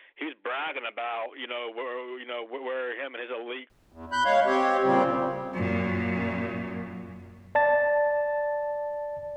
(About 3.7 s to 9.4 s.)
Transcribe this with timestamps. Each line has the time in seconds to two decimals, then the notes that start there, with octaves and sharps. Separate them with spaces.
3.92 E2
4.12 B5 F#6 G6
4.25 G#3 C#5 F5
4.46 C4 G4 C#5
4.84 A#2 C#3 G3 C4
5.54 F#2 A#2
7.55 D5 A5 A6